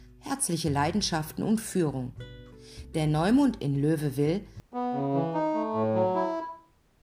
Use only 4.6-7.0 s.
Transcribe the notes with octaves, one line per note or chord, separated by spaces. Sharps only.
B3
C#3
E3
D#4
A3
A2
F#3
E4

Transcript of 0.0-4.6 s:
herzliche Leidenschaften und Führung. Der Neumond in Löwe will,